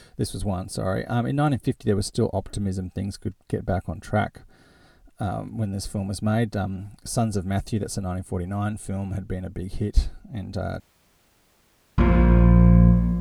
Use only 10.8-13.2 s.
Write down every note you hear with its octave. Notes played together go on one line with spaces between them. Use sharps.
A#1 A#2 F3